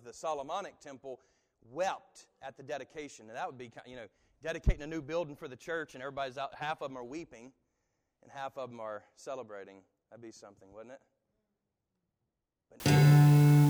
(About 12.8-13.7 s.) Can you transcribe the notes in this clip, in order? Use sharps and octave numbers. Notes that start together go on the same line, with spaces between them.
D3 A4